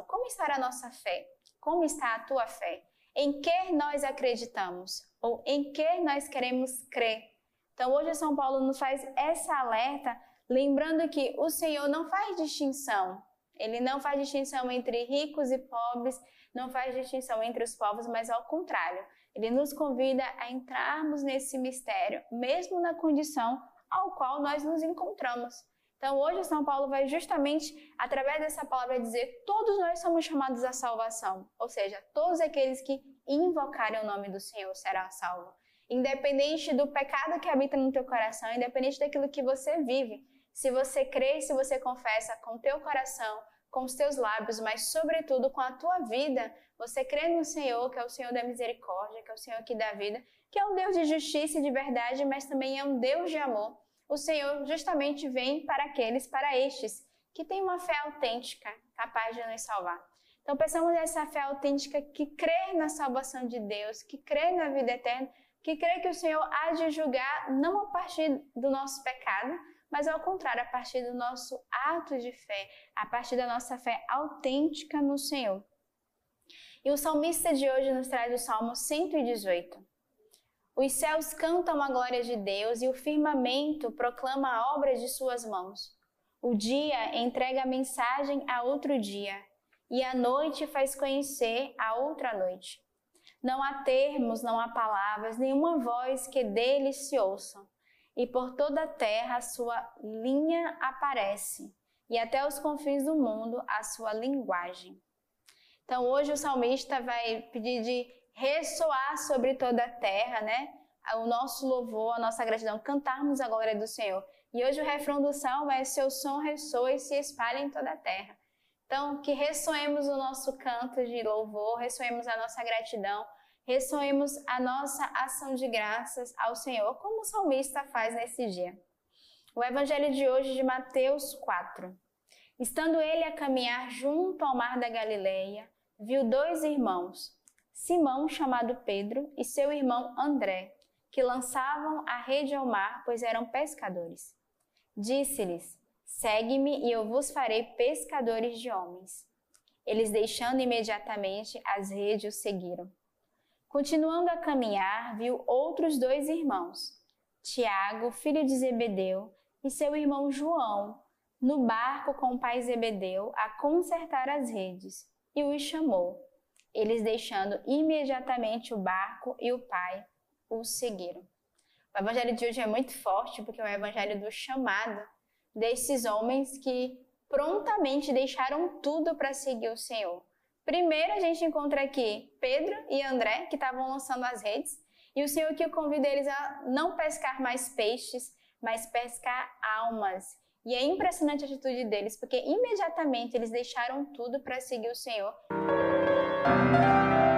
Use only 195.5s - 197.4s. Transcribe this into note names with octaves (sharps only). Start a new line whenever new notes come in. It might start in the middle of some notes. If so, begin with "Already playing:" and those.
Already playing: G2 E3 G3 A#4
C#5
C5
C#5
C5
C#5
E2 C3 G3 F5
F5
G5
E5
F5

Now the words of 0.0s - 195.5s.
Como está a nossa fé? Como está a tua fé? Em que nós acreditamos? Ou em que nós queremos crer? Então hoje São Paulo nos faz essa alerta, lembrando que o Senhor não faz distinção ele não faz distinção entre ricos e pobres, não faz distinção entre os povos, mas ao contrário, ele nos convida a entrarmos nesse mistério, mesmo na condição ao qual nós nos encontramos. Então, hoje, São Paulo vai justamente, através dessa palavra, dizer: todos nós somos chamados à salvação, ou seja, todos aqueles que invocarem o nome do Senhor serão salvos. Independente do pecado que habita no teu coração, independente daquilo que você vive, se você crê e se você confessa com teu coração, com os teus lábios, mas sobretudo com a tua vida. Você crê no Senhor, que é o Senhor da misericórdia, que é o Senhor que dá vida, que é um Deus de justiça e de verdade, mas também é um Deus de amor. O Senhor justamente vem para aqueles, para estes, que têm uma fé autêntica, capaz de nos salvar. Então, pensamos nessa fé autêntica que crê na salvação de Deus, que crê na vida eterna, que crê que o Senhor há de julgar não a partir do nosso pecado, mas ao contrário, a partir do nosso ato de fé, a partir da nossa fé autêntica no Senhor. E o salmista de hoje nos traz o Salmo 118. Os céus cantam a glória de Deus e o firmamento proclama a obra de suas mãos. O dia entrega a mensagem a outro dia, e a noite faz conhecer a outra noite. Não há termos, não há palavras, nenhuma voz que deles se ouçam e por toda a terra a sua linha aparece, e até os confins do mundo a sua linguagem. Então hoje o salmista vai pedir de ressoar sobre toda a terra, né? O nosso louvor, a nossa gratidão, cantarmos a glória do Senhor. E hoje o refrão do salmo é: Seu som ressoa e se espalha em toda a terra. Então, que ressoemos o nosso canto de louvor, ressoemos a nossa gratidão, ressoemos a nossa ação de graças ao Senhor, como o salmista faz nesse dia. O evangelho de hoje de Mateus 4. Estando ele a caminhar junto ao mar da Galileia, viu dois irmãos, Simão, chamado Pedro, e seu irmão André, que lançavam a rede ao mar, pois eram pescadores. Disse-lhes: Segue-me e eu vos farei pescadores de homens. Eles, deixando imediatamente as redes, o seguiram. Continuando a caminhar, viu outros dois irmãos, Tiago, filho de Zebedeu, e seu irmão João, no barco com o pai Zebedeu, a consertar as redes, e os chamou. Eles, deixando imediatamente o barco e o pai, o seguiram. O evangelho de hoje é muito forte porque é o evangelho do chamado desses homens que prontamente deixaram tudo para seguir o Senhor. Primeiro a gente encontra aqui Pedro e André, que estavam lançando as redes, e o Senhor que convida eles a não pescar mais peixes, mas pescar almas. E é impressionante a atitude deles, porque imediatamente eles deixaram tudo para seguir o Senhor,